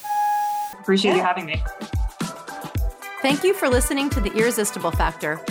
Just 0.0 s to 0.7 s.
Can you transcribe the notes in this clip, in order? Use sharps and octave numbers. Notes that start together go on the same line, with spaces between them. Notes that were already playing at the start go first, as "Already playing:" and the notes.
G#5